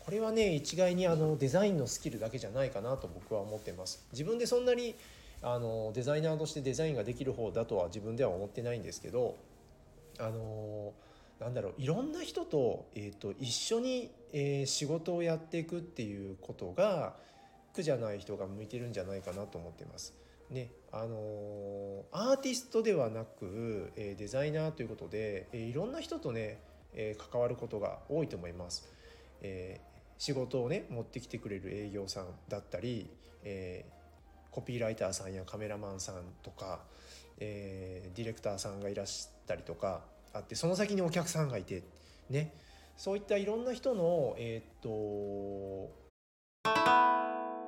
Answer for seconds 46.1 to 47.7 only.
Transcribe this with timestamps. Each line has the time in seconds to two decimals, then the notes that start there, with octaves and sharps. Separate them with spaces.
46.65 A3
46.75 E4
46.86 B3